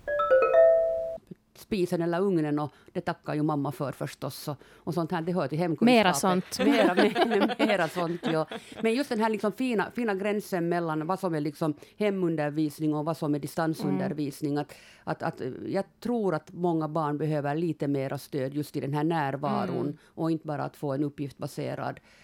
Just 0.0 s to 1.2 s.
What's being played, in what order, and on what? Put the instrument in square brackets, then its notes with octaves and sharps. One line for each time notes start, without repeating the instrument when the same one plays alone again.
[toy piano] D5
E6
C5
A#4
E5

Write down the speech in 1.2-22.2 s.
spisen eller ugnen och det tackar ju mamma för förstås. Och, och sånt här, det hör till hemkunskapen. Mera sånt. Mera, mera, mera sånt, ja. Men just den här liksom fina, fina gränsen mellan vad som är liksom hemundervisning och vad som är distansundervisning. Mm. Att, att, att, jag tror att många barn behöver lite mera stöd just i den här närvaron mm. och inte bara att få en uppgiftbaserad